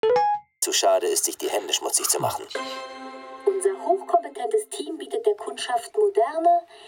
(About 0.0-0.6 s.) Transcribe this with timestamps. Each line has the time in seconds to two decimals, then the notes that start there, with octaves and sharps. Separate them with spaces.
0.03 A4
0.10 B4
0.16 G#5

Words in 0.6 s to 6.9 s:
zu schade ist, sich die Hände schmutzig zu machen. Kundschaft moderne,